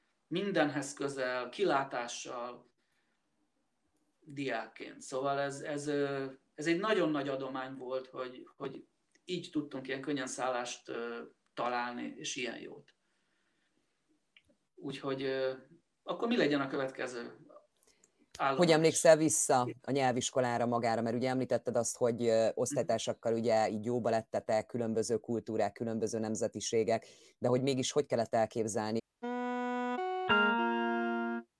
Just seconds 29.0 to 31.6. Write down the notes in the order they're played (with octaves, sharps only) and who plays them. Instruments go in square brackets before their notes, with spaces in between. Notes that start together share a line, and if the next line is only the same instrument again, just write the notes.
[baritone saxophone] B3
F#4
[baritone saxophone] G#3 [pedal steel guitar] A#3 A#5 F6
[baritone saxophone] F4